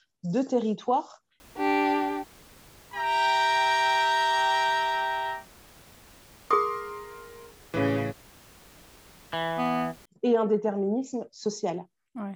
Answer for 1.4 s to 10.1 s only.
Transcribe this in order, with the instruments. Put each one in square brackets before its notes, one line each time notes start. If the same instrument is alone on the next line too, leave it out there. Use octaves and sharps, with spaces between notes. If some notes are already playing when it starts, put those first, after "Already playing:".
[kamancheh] D4 G4
[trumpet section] G4 E5 G5 A#5
[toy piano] G#4 D#6 [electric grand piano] A#4 C6
[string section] A1 C#3 [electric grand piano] E3 B4
[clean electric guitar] E3
[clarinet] B3